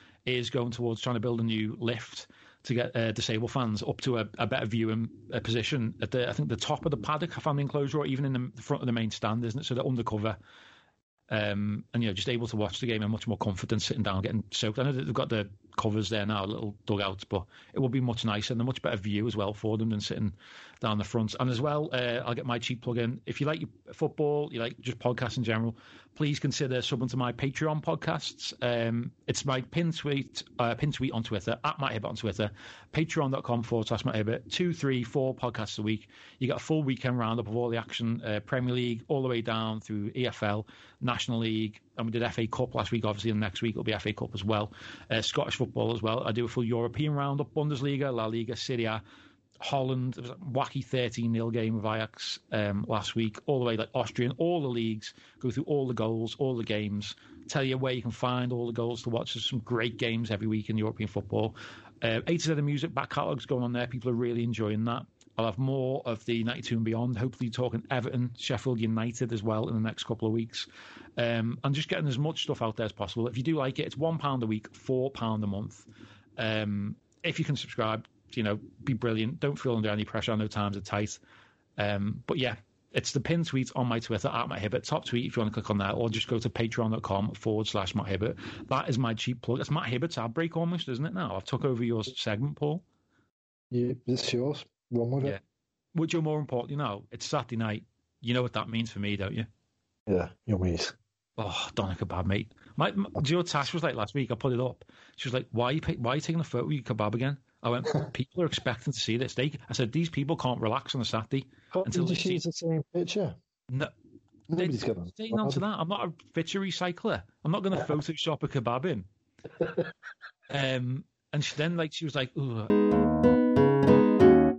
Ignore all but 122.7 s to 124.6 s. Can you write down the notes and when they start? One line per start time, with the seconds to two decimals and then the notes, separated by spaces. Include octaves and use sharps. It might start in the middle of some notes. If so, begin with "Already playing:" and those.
Already playing: G#3 B3 D#4
122.91 D#2
123.23 B3
123.56 C#3
123.83 C#4
123.87 G#3 B3 D#4
124.20 D#2 C#4 F#4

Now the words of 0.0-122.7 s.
is going towards trying to build a new lift to get uh, disabled fans up to a, a better viewing uh, position at the I think the top of the paddock, the enclosure, or even in the, the front of the main stand, isn't it? So they're undercover. Um, and you know, just able to watch the game and much more confident sitting down, getting soaked. I know that they've got the covers there now, a little dugouts, but it will be much nicer and a much better view as well for them than sitting down the front. And as well, uh, I'll get my cheap plug in. If you like football, you like just podcasts in general, please consider subbing to my Patreon podcasts. Um, it's my pin tweet, uh, pin tweet on Twitter, at Matt Hibbert on Twitter, patreon.com forward slash Matt Hibbert, two, three, four podcasts a week. You get a full weekend roundup of all the action, uh, Premier League, all the way down through EFL, National League, and we did FA Cup last week, obviously, and next week it'll be FA Cup as well. Uh, Scottish football as well. I do a full European roundup, Bundesliga, La Liga, Serie A, Holland. It was a wacky 13 0 game with Ajax um, last week, all the way like Austrian, all the leagues, go through all the goals, all the games, tell you where you can find all the goals to watch. There's some great games every week in European football. Uh, 80 of the music back catalogues going on there. People are really enjoying that. I'll have more of the 92 and beyond, hopefully talking Everton, Sheffield United as well in the next couple of weeks. Um, and just getting as much stuff out there as possible. If you do like it, it's £1 a week, £4 a month. Um, if you can subscribe, you know, be brilliant. Don't feel under any pressure. I know times are tight. Um, but yeah, it's the pin tweet on my Twitter at Matt Hibbert. Top tweet if you want to click on that, or just go to patreon.com forward slash Matt Hibbert. That is my cheap plug. It's Matt Hibbert's ad break almost, isn't it now? I've took over your segment, Paul. Yeah, it's yours. Run with Yeah. it. Which are more important, you know, it's Saturday night. You know what that means for me, don't you? Yeah, your yummies. Oh, doner kebab, mate. My, my, do you know what Tash was like last week? I put it up. She was like, "Why are you, why are you taking a photo of your kebab again?" I went, "People are expecting to see this." They, I said, "These people can't relax on a Saturday Can't until you they see." the same picture? No, Nobody's going staying on to that. I'm not a picture recycler. I'm not going to Photoshop a kebab in. Um, and she, then like she was like, Ugh.